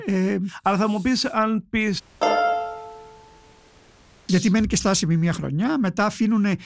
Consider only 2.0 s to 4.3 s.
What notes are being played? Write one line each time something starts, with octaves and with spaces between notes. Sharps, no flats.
A4 F5